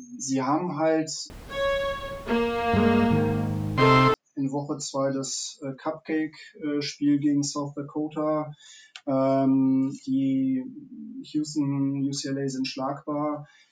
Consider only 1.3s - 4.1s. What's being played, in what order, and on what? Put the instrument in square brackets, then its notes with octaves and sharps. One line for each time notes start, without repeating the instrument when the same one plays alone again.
[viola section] C#5
A#3
[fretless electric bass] G2 G#3
G#2 D#3
[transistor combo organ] C3 C6 [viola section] D#4 A4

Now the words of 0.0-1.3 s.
sie haben halt